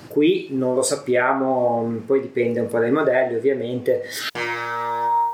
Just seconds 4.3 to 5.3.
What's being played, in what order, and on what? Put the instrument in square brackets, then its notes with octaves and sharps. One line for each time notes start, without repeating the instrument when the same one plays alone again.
[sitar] A#2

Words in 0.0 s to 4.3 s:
Qui non lo sappiamo poi dipende un po' dai modelli ovviamente.